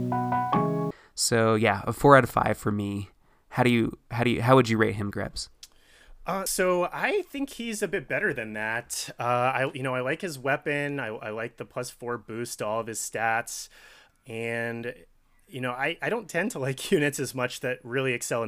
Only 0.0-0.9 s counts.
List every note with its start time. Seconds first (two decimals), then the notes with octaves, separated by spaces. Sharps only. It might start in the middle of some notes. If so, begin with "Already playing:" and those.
Already playing: B2 F#3
0.12 F#5 B5
0.32 F#5 B5
0.52 C#3 E3 G#3 G#5 C#6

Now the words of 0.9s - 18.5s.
So yeah, a four out of five for me. How do you how do you how would you rate him, Grebs? Uh, so I think he's a bit better than that. Uh, I you know I like his weapon. I, I like the plus four boost to all of his stats, and you know, I, I don't tend to like units as much that really excel in